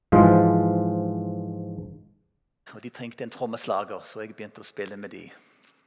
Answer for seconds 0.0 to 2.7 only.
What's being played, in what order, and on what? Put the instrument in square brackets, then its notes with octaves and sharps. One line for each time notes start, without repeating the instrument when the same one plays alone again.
[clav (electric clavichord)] G#2 E3 F3 G#3 F4